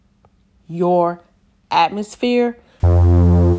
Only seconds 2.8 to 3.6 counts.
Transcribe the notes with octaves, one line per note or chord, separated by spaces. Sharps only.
F2